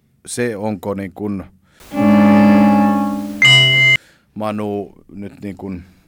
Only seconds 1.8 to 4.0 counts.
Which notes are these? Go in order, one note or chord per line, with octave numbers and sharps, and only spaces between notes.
G#2 C#4 D4
C3 C7 F#7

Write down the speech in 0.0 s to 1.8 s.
se onko niin kuin